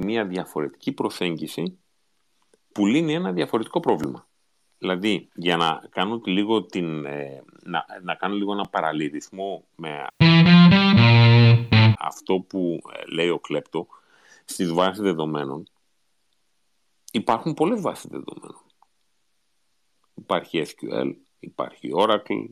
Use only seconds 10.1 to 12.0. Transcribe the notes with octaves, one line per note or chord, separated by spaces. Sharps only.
E3
F3
G3
A#2
A2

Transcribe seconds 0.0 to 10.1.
μια διαφορετική προσέγγιση που λύνει ένα διαφορετικό πρόβλημα. Δηλαδή, για να κάνω, λίγο, την, ε, να, να κάνω λίγο ένα παραλληλισμό με